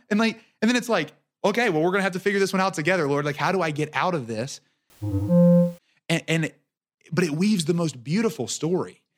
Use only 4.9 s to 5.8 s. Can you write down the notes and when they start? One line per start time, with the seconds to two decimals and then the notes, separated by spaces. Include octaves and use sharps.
5.02 G#2
5.10 G2
5.19 G#2
5.27 F3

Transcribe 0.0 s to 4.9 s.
And like, and then it's like, okay, well, we're gonna have to figure this one out together, Lord. Like, how do I get out of this?